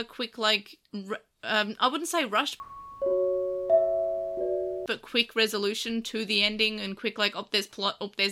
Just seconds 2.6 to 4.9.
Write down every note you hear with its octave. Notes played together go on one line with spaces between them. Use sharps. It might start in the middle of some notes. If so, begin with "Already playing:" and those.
Already playing: C#6
F#4 C#5
E5
F#4 B4 D5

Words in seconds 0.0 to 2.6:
quick, like, r- um, I wouldn't say rushed,